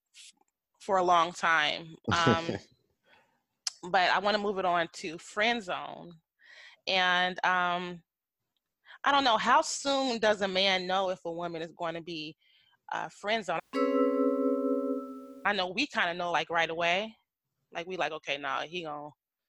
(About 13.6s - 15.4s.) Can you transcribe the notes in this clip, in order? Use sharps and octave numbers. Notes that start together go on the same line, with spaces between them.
C4 C#4 G#4 B4 C#5 E6